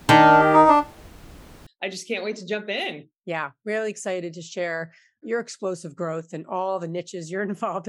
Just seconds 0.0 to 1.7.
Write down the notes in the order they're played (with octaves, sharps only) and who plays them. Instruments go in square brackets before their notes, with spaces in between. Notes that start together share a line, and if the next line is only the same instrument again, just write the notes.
[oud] D#3 [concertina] D4
[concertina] G4
D#4
D4